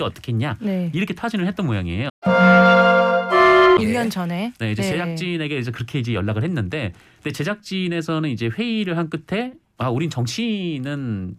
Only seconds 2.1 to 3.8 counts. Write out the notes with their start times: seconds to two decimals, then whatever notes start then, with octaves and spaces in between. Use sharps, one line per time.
2.26 F#3 A#3 C5 F5
3.31 F4 F#4 D5 E5 C6